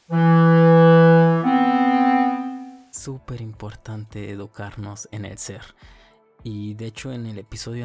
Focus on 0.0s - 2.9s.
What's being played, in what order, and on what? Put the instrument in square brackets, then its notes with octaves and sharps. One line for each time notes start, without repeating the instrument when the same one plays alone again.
[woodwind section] E3
B3 C4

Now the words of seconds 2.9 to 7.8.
súper importante educarnos en el ser. Y de hecho en el episodio